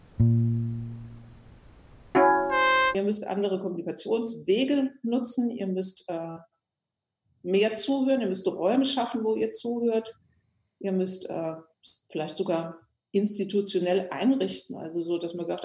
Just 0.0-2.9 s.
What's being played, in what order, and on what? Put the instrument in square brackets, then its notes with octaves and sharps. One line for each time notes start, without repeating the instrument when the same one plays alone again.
[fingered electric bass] A#2
[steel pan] C#4 E4 F#4
[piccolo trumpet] C5